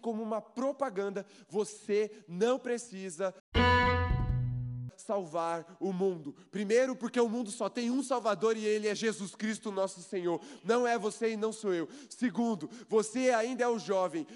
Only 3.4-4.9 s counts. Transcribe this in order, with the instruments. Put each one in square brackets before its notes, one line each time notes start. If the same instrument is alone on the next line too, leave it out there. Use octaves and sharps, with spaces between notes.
[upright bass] F2 [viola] B3
[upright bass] F2
B2
A#2
B2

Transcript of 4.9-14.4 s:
salvar o mundo. Primeiro, porque o mundo só tem um Salvador e ele é Jesus Cristo, nosso Senhor. Não é você e não sou eu. Segundo, você ainda é o jovem